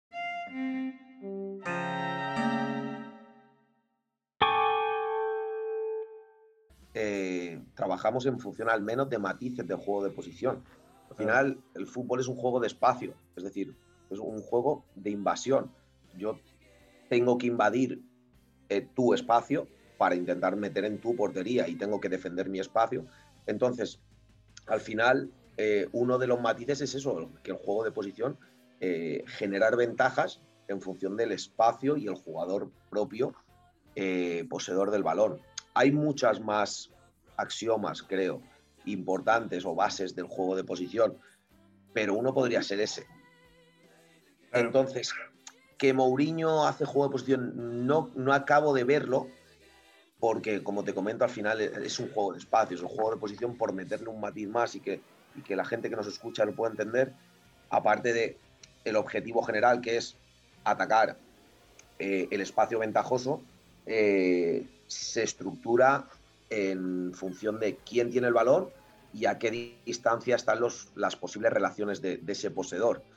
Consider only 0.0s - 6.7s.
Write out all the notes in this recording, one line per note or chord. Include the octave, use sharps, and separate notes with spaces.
F5
C4
G3
C#3 F3 E5 G5 A#5 A6 D#7 E7
A3 A#3 D5
A4 G5 G#5 C#6 D6